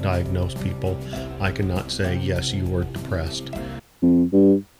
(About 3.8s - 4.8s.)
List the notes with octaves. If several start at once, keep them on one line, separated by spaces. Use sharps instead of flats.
F2
G2